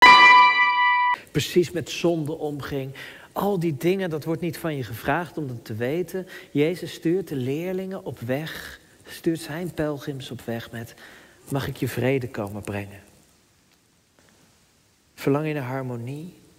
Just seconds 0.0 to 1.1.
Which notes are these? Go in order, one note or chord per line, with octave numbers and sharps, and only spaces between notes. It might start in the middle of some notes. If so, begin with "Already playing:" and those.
B5 D6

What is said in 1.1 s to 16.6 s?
precies met zonde omging. Al die dingen, dat wordt niet van je gevraagd om dat te weten. Jezus stuurt de leerlingen op weg, stuurt zijn pelgrims op weg met mag ik je vrede komen brengen? Verlang je naar harmonie?